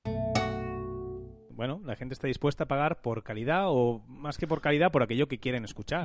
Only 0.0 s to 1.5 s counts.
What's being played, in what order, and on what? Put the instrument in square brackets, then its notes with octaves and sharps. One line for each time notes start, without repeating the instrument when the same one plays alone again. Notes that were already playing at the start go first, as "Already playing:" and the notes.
[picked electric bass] A#1 F#2 B2 [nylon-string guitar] A3
[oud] F#4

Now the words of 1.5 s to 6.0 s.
Bueno, la gente está dispuesta a pagar por calidad o más que por calidad, por aquello que quieren escuchar.